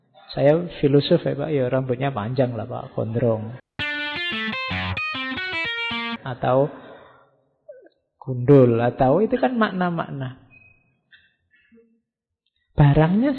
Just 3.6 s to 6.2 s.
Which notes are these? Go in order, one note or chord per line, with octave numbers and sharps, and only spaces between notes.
D4
F4
A3
C5
F#2
D#5
C4
F#4
E4
A#4
A#3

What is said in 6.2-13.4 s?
atau gundul atau itu kan makna-makna. Barangnya